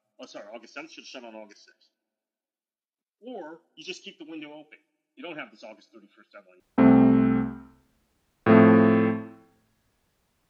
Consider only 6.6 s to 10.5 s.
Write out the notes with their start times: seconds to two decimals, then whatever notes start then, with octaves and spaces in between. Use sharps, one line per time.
6.78 C2 C3 A3 C4
8.46 A2 F3 A3 C4